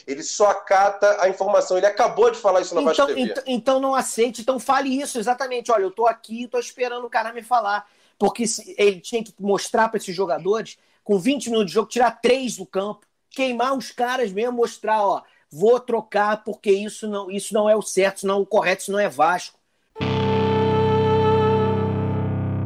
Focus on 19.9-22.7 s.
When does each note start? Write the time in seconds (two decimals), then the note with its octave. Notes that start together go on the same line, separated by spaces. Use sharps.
20.01 G2 C3 A4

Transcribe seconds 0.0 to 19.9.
Ele só acata a informação. Ele acabou de falar isso na então, Vasco TV. Então, não aceite, então fale isso, exatamente. Olha, eu tô aqui, tô esperando o cara me falar. Porque ele tinha que mostrar para esses jogadores com 20 minutos de jogo, tirar três do campo, queimar os caras mesmo, mostrar, ó, vou trocar porque isso não, isso não é o certo, isso não é o correto, isso não é Vasco.